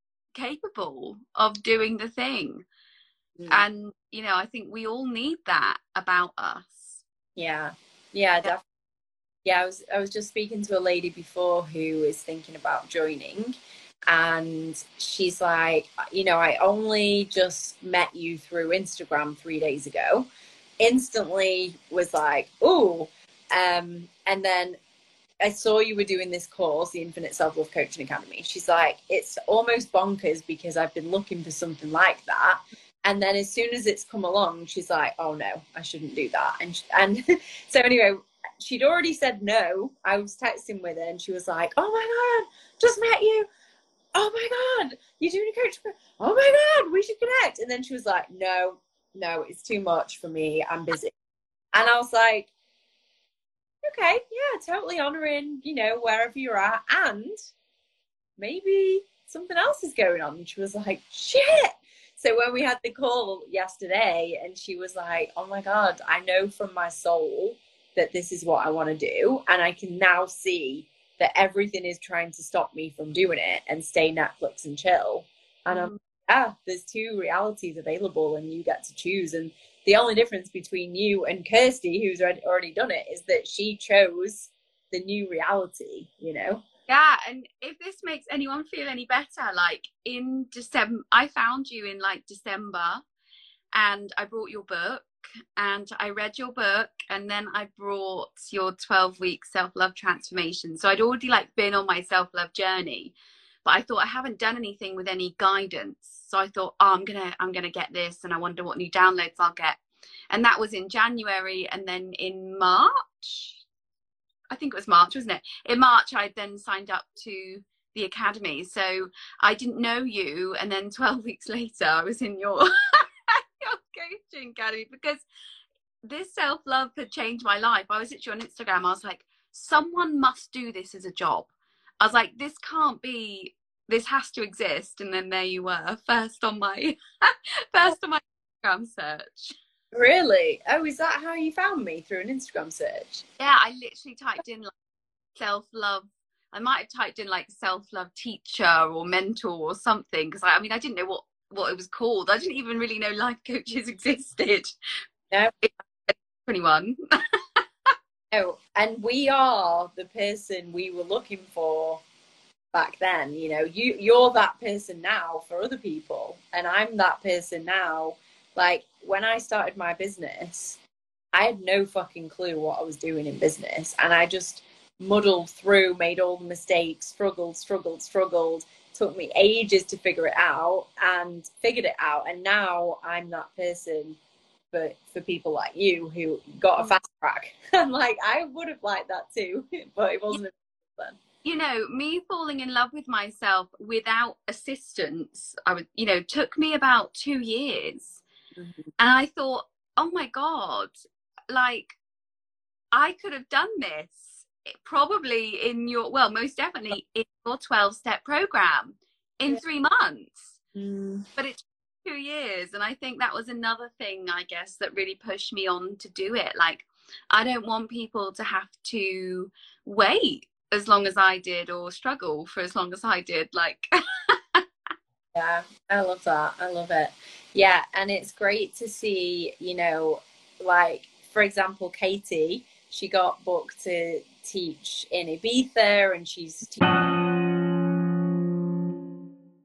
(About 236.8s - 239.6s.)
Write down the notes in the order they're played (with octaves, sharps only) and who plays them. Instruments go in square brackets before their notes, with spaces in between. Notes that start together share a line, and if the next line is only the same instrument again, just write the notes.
[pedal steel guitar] F3 C#4 D#5 F#5 A5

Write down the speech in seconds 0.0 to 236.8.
capable of doing the thing. Mm. And you know, I think we all need that about us. Yeah. Yeah, definitely yeah, I was I was just speaking to a lady before who is thinking about joining, and she's like, you know, I only just met you through Instagram three days ago. Instantly was like, oh, um, and then I saw you were doing this course, the Infinite Self Love Coaching Academy. She's like, it's almost bonkers because I've been looking for something like that. And then as soon as it's come along, she's like, oh no, I shouldn't do that. And and so anyway, she'd already said no. I was texting with her and she was like, Oh my God, just met you. Oh my God, you're doing a coach. Oh my God, we should connect. And then she was like, No, no, it's too much for me. I'm busy. And I was like, Okay, yeah, totally honoring, you know, wherever you're at. And maybe something else is going on. And she was like, Shit. So when we had the call yesterday, and she was like, Oh my God, I know from my soul that this is what I want to do. And I can now see that everything is trying to stop me from doing it and stay Netflix and chill. And I'm, mm-hmm. Yeah, there's two realities available and you get to choose. And the only difference between you and Kirsty, who's already done it, is that she chose the new reality, you know? Yeah, and if this makes anyone feel any better, like in December, I found you in like December and I brought your book and I read your book and then I brought your 12 week self-love transformation. So I'd already like been on my self-love journey, but I thought I haven't done anything with any guidance. So I thought, oh, I'm gonna I'm gonna get this and I wonder what new downloads I'll get. And that was in January and then in March, I think it was March, wasn't it? In March I then signed up to the academy. So I didn't know you and then 12 weeks later I was in your your coaching academy because this self love had changed my life. I was actually on Instagram. I was like, someone must do this as a job. I was like, this can't be. This has to exist. And then there you were, first on my first on my Instagram search. Really? Oh, is that how you found me through an Instagram search? Yeah, I literally typed in like self love. I might have typed in like self love teacher or mentor or something because I, I mean I didn't know what what it was called. I didn't even really know life coaches existed. No. 21. no, oh, and we are the person we were looking for back then. You know, you you're that person now for other people, and I'm that person now. Like when I started my business, I had no fucking clue what I was doing in business, and I just muddled through, made all the mistakes, struggled, struggled, struggled took me ages to figure it out and figured it out. And now I'm that person for, for people like you who got a mm. fast track. I'm like, I would have liked that too, but it wasn't then. You know, me falling in love with myself without assistance, I would, you know, took me about two years. Mm-hmm. And I thought, oh my God, like I could have done this probably in your, well, most definitely in your 12 step program in yeah. three months. Mm. But it took two years. And I think that was another thing, I guess, that really pushed me on to do it. Like, I don't want people to have to wait as long as I did or struggle for as long as I did. Like, yeah, I love that. I love it. Yeah. And it's great to see, you know, like, for example, Katie, she got booked to teach in Ibiza and she's mm-hmm.